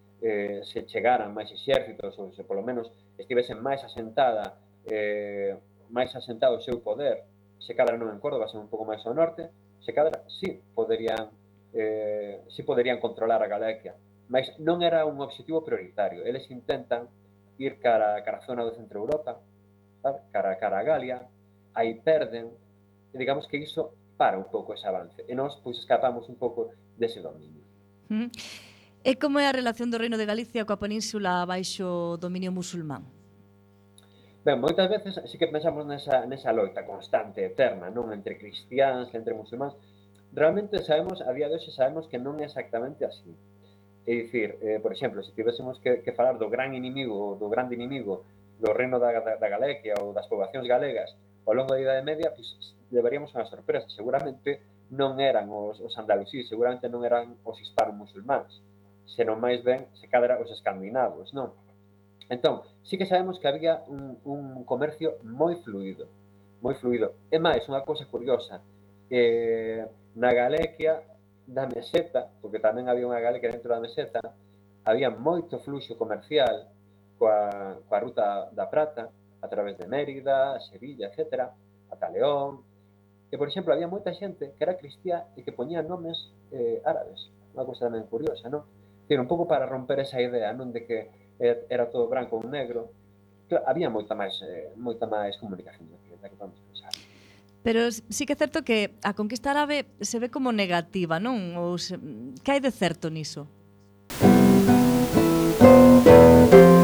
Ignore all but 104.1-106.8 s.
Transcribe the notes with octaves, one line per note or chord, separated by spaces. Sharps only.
F2 C3 G3 B3 E4
C3 E3 B3
E3 A3 E4
E2 B2 B3 F4 C5
E2 B2 A3 E4 B4
F3 C4 G4 C5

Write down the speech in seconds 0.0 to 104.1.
eh, se chegaran máis exércitos ou se polo menos estivesen máis asentada eh, máis asentado o seu poder se cadra non en Córdoba, se un pouco máis ao norte se cadra, si sí, poderían eh, si sí poderían controlar a Galaquia mas non era un obxectivo prioritario eles intentan ir cara, cara a zona do centro Europa sabe? cara, cara a Galia aí perden e digamos que iso para un pouco ese avance e nós pois escapamos un pouco dese dominio mm. E como é a relación do Reino de Galicia coa península baixo dominio musulmán? Ben, moitas veces sí que pensamos nesa, nesa loita constante, eterna, non? Entre cristiáns, entre musulmáns. Realmente sabemos, a día de hoxe sabemos que non é exactamente así. É dicir, eh, por exemplo, se tivésemos que, que falar do gran inimigo, do grande inimigo do reino da, da, da Galequia ou das poboacións galegas ao longo da Idade Media, pois, levaríamos unha sorpresa. Seguramente non eran os, os andalusís, seguramente non eran os hispanos musulmáns senón máis ben se cadra os escandinavos, non? Entón, sí que sabemos que había un, un comercio moi fluido, moi fluido. E máis, unha cousa curiosa, eh, na Galequia da meseta, porque tamén había unha Galequia dentro da meseta, había moito fluxo comercial coa, coa ruta da Prata, a través de Mérida, Sevilla, etc., ata León, que, por exemplo, había moita xente que era cristiá e que poñía nomes eh, árabes. Unha cousa tamén curiosa, non? Dicir, un pouco para romper esa idea, non de que er, era todo branco ou negro, había moita máis eh, moita máis comunicación da que, da que vamos pensar. Pero sí que é certo que a conquista árabe se ve como negativa, non? Ou se... que hai de certo niso?